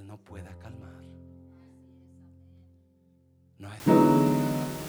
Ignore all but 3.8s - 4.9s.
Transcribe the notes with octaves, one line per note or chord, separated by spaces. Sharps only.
D3 E3 F#3 G#3 B3 D#4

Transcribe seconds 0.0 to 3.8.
Él no pueda calmar. No hay